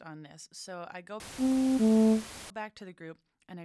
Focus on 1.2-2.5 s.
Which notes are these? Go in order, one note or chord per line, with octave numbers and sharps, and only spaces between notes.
C4
A3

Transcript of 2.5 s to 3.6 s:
back to the group and I